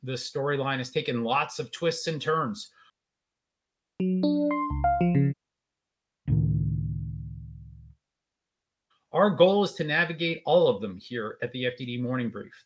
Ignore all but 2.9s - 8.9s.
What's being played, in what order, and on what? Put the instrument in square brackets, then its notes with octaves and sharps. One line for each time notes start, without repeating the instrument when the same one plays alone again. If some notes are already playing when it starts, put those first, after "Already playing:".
[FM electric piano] F#3
D4
C6
C#2
F5
F3
C#3
[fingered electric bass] C#2 A2 D#3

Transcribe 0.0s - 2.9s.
The storyline has taken lots of twists and turns.